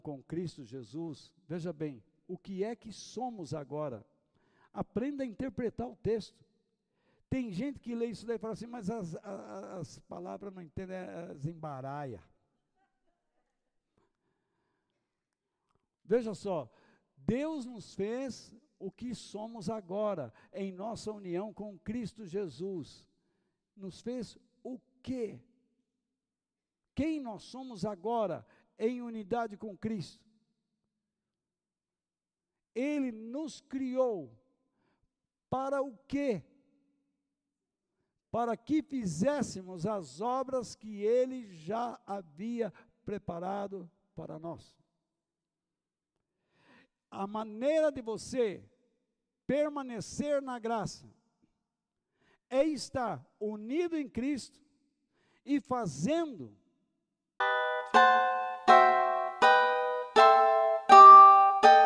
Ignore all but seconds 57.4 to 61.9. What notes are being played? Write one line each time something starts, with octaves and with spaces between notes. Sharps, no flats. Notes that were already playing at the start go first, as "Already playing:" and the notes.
Already playing: G4 B4 D#5 A5
C5 F#5 A5
F#4 C5 E5 G5
B4 D#5 G5
A4 E5 G5 C6
G4 D#5 G5
A4 D#5 G5